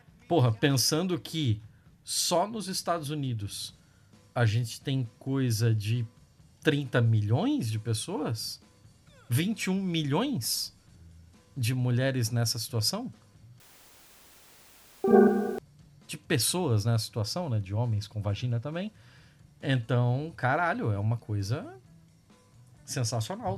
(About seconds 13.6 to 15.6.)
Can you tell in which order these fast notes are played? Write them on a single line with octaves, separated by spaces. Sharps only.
G4 A#3 G#3 F#4